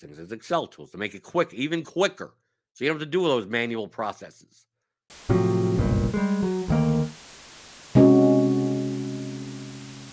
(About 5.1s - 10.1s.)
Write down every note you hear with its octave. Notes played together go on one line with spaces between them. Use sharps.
A2 C3 F3 F#3
F#1 B1 G2 A#2
G3 G#3
F#3
D2 D#3 A#3
C3 G#3 C#4 F#4